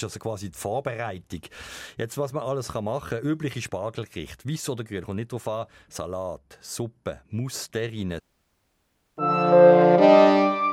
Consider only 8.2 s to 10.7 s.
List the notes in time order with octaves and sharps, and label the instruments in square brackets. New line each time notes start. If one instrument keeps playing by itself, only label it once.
[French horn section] D3 F3 [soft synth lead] E6
[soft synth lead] C5
[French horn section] G3 D4 [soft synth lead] D#5
[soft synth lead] D6